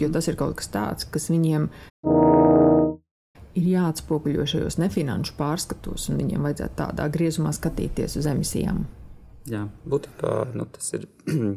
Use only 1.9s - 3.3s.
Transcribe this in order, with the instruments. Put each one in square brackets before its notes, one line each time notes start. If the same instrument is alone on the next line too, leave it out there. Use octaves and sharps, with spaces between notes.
[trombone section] E2 C#3 D#4 A#4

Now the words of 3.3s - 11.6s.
ir jāatspoguļo šajos nefinanšu pārskatos, un viņiem vajadzētu tādā griezumā skatīties uz emisijām. Jā, būtībā nu, tas ir